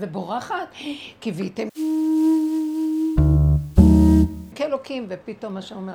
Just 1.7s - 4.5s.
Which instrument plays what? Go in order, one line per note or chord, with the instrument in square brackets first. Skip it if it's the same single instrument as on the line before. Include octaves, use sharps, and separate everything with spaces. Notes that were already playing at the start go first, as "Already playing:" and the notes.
[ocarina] D#4
[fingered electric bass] D2
[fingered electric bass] D#2 F#3 A3 [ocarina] D#4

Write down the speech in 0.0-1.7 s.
ובורחת, קיוויתם